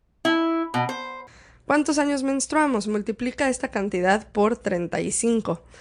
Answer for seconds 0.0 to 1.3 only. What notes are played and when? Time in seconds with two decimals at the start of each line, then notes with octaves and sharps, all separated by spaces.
0.25 E4
0.74 B2
0.89 C5